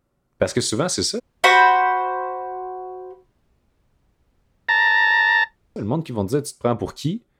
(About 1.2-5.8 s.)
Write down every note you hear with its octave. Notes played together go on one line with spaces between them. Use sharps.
F#4 C5 B5
A5 A#5